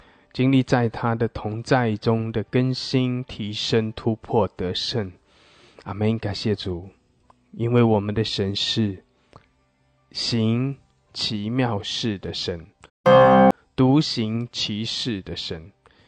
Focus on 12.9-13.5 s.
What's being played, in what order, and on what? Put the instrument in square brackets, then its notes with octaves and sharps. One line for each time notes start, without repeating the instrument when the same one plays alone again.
[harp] C2 C5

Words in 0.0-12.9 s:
经历在他的同在中的更新、提升、突破、得胜。阿门！感谢主，因为我们的神是行奇妙事的神，